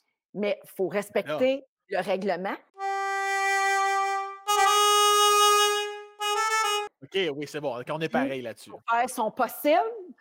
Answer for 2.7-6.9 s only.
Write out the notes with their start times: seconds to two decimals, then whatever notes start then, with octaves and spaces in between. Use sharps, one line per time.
2.76 G4
4.48 G#4
4.57 G4
4.66 G#4
6.20 G#4
6.35 A4
6.49 A4
6.63 G#4